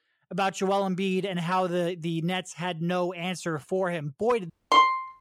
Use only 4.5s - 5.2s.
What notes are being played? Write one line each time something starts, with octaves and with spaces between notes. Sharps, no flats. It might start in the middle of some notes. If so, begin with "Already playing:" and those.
C6